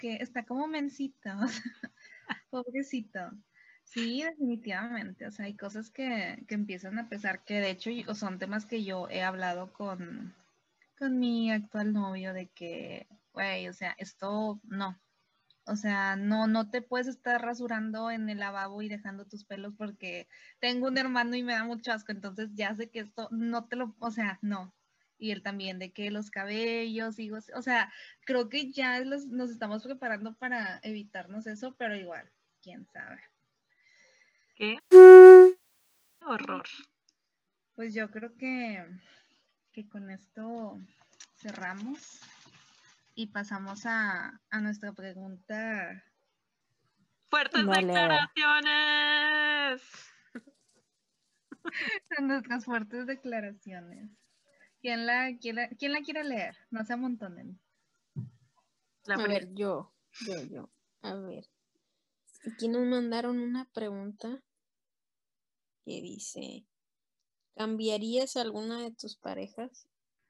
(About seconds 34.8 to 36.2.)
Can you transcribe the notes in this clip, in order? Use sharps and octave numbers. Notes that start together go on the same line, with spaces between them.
F#4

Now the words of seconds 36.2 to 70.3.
horror. Pues yo creo que, que con esto cerramos y pasamos a, a nuestra pregunta. Fuertes declaraciones. a nuestras fuertes declaraciones. ¿Quién la, quiere, ¿Quién la quiere leer? No se amontonen. a ver, yo, yo, yo. A ver. Aquí nos mandaron una pregunta que dice, ¿cambiarías alguna de tus parejas?